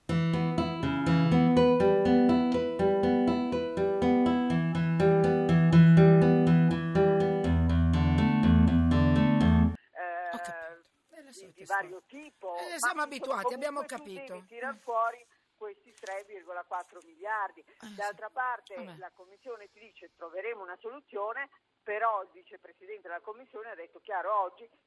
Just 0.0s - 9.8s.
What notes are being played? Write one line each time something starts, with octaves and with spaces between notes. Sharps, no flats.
E3
B3
E4
C#3
E3
B3
B4
G3
B3
E4
B4
G3
B3
E4
B4
G3
B3
E4
E3
E3
G3
B3
E3
E3
G3
B3
E3
E3
G3
B3
E2
E2
D3
A3
E2
E2
D3
A3
E2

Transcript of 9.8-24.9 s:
eh. Eh, di, di vario tipo. Eh, siamo abituati, abbiamo capito. devi tirar fuori questi 3,4 miliardi. Eh, D'altra parte Vabbè. la Commissione ti dice troveremo una soluzione, però il vicepresidente della Commissione ha detto chiaro oggi